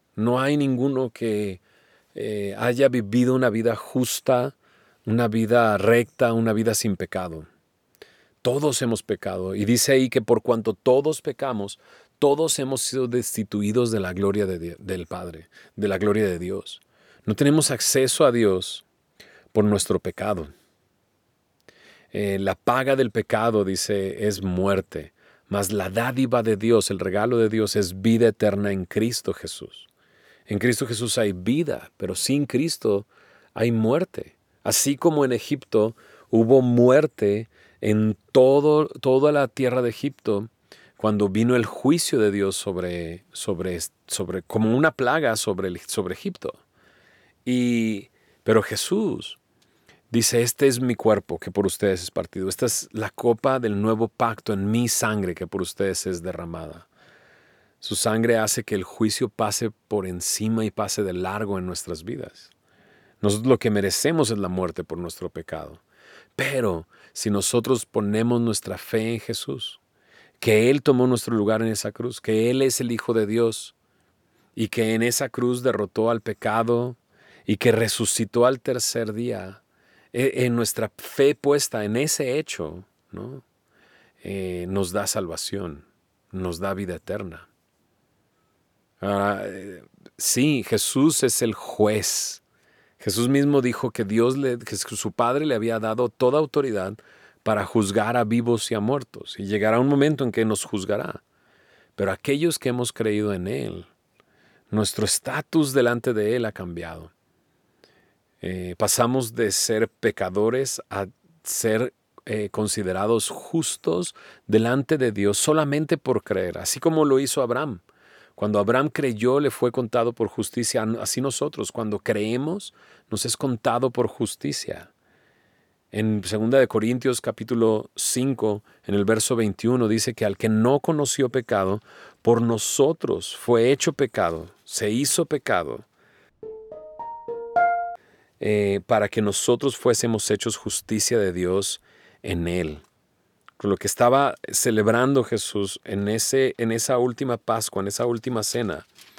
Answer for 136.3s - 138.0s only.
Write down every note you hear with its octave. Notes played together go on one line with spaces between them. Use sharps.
A4
D#5
A#5
A#4
F5